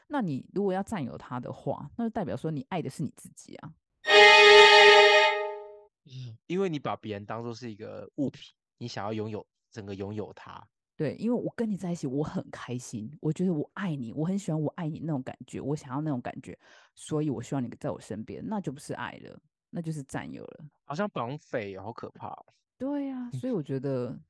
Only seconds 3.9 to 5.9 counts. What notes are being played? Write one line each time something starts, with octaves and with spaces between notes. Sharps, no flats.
G#4 A4 D#5 A#6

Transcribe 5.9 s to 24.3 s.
嗯，因为你把别人当做是一个物品，你想要拥有整个拥有他。对，因为我跟你在一起，我很开心，我觉得我爱你，我很喜欢我爱你那种感觉，我想要那种感觉，所以我希望你在我身边，那就不是爱了，那就是占有了。好像绑匪，好可怕。对呀，所以我觉得。